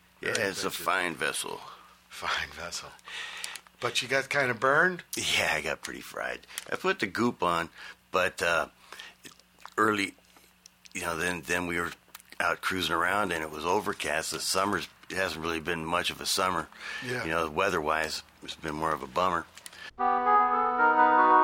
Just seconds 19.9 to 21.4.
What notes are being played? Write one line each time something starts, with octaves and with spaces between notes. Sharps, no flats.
B3 G4
G#4
B3
A4
D#4 A#4
B4
F#4 B4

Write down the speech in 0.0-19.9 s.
Yeah, Very it's a fine vessel. Fine vessel. But you got kind of burned? Yeah, I got pretty fried. I put the goop on, but uh, early, you know, then then we were out cruising around and it was overcast. The summer's it hasn't really been much of a summer. Yeah. You know, weather-wise, it's been more of a bummer.